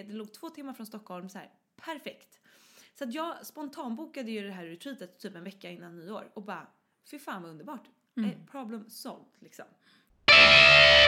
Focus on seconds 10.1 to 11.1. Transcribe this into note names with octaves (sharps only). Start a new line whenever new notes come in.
D5 E5